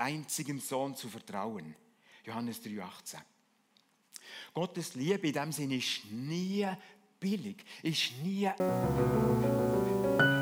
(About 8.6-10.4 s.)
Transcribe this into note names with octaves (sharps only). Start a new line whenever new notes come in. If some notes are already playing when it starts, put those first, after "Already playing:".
Already playing: F#3 C#4
B2
C#2
B2
A3
B2
C#4
B2
G3
G3
C#4
C#3 F#6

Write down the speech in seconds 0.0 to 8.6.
einzigen Sohn zu vertrauen. Johannes 3,18. Gottes Liebe in dem Sinne ist nie billig, ist nie